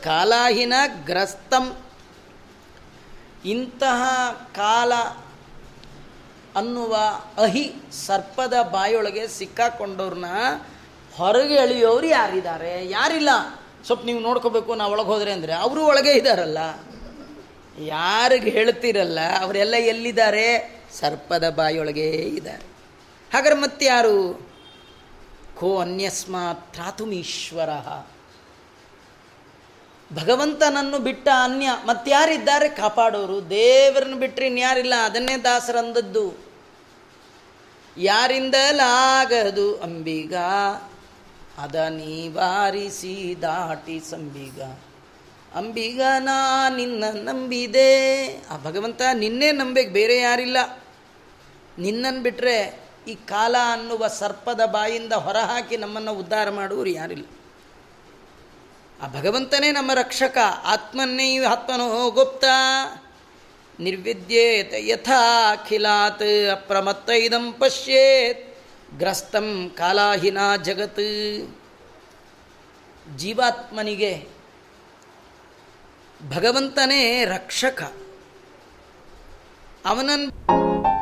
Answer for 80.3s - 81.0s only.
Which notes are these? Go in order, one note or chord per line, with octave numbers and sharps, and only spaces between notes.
F3 G#3 C#4 G#5 A#5
G5 A5